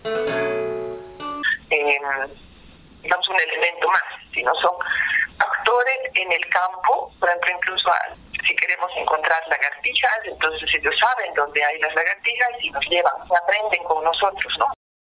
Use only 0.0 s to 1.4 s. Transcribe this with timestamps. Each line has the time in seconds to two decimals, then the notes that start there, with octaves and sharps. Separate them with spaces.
0.05 A3
0.15 B3
0.27 B2 F#3 A3 C#4
1.20 D4